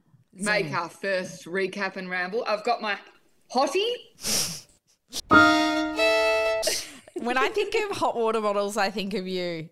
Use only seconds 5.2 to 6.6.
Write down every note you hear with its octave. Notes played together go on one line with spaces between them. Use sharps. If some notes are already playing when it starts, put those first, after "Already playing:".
D#4 F5 D#6 F6
A4 E5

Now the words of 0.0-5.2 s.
make our first recap and ramble. I've got my hottie.